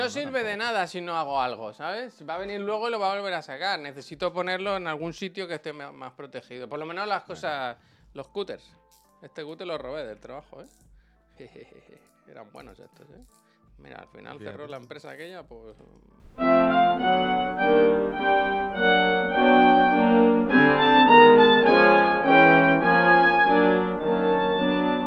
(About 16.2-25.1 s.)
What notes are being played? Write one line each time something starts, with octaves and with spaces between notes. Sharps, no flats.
F3 A3 C4 E5
F5
D3 F#3 B3 F#5
D#3 G3 A#3 D4 G5
G3 C4 G5
F#3 A#3 D4 F#5
F#3 B3 D4 G5
F#3 A#3 D4
D3 G3 C4 G#5
A5
D#3 G#3 B3 A#5
A5
F3 G#3 C#4 G#5
E3 G#3 C#4 G5
F3 A#3 C#4 G#5
F#3 A#3 D4
D#3 F#3 A#3 C#4 A5
F#3 B3 D4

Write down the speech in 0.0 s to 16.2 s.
No sirve de nada si no hago algo, ¿sabes? Va a venir luego y lo va a volver a sacar. Necesito ponerlo en algún sitio que esté más protegido. Por lo menos las cosas, los cutters. Este cúter lo robé del trabajo, ¿eh? Jejeje. Eran buenos estos, ¿eh? Mira, al final Fíjate. cerró la empresa aquella, pues